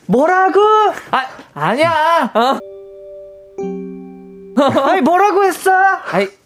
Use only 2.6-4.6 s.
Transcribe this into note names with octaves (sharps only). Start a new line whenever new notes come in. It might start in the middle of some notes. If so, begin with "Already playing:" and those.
Already playing: G4 D5
F#3 C4 G4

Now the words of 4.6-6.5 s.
아니 뭐라고 했어? 아이